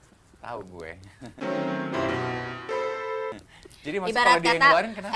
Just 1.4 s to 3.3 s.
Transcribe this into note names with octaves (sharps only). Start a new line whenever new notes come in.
D#3 F#3 A3 C4 C#4
B1 F#2 E4 F4 G4 C5
B2
A4 C5 B5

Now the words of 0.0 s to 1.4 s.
Tahu gue.